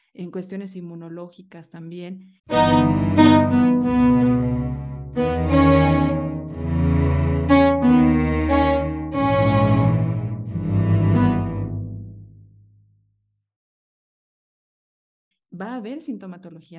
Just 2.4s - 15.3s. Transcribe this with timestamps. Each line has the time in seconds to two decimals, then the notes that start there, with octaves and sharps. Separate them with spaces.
2.51 G1 G2 E3 B3 D#4
3.18 B3 D#4
3.51 B3
3.84 C#2 B2 B3
5.17 E2 D#3 B3
5.50 C#4
6.50 E2 C#3 E3
7.49 C#4
7.83 D#2 D#3 B3
8.49 C#4
9.15 A#1 G#2 E3 C#4
10.48 G#1 G2 E3
11.15 B3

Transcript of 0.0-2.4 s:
En cuestiones inmunológicas también,